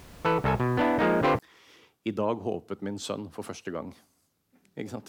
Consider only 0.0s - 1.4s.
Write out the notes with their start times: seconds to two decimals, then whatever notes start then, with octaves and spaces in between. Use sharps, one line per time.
0.25 E3 A4 B4
0.44 C2 A4 G#5
0.60 B2
0.77 B3 D4 E4
0.99 F3 G#3 A#3 D#4
1.23 D3 C4 F4 G4 B4 C5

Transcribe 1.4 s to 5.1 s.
'I dag håpet min sønn for første gang'. Det